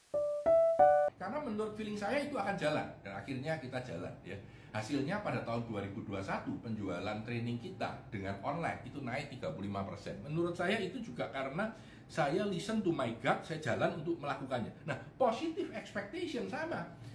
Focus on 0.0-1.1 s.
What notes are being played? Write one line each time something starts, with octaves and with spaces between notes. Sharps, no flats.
D5
E5
D5 F#5